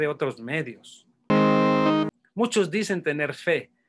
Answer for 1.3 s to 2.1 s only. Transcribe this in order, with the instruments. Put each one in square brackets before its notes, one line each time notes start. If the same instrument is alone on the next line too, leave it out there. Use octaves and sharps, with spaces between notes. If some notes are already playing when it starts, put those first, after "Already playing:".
Already playing: [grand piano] D#3 G#3 D#4 [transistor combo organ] C4
[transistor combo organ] D#4